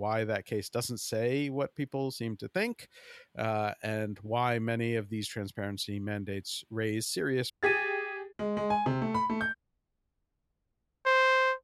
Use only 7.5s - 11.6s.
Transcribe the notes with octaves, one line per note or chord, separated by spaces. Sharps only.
G4 G#4 G#6 A6 B6 D#7
G#3
G#3
G#5
C3
A3
B5
A3
G6
C5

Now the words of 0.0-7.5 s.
why that case doesn't say what people seem to think uh, and why many of these transparency mandates raise serious